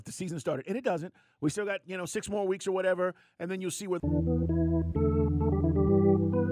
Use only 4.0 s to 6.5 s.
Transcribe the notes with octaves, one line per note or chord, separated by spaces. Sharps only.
E2 D3 E3 D4
B3
E3 E4
E2 D3 A3 A4
A3 A4
G3 G4
E3 E4
G3 G4
G2 E3
B3 B4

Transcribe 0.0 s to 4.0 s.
the season started. And it doesn't. We still got, you know, six more weeks or whatever, and then you'll see where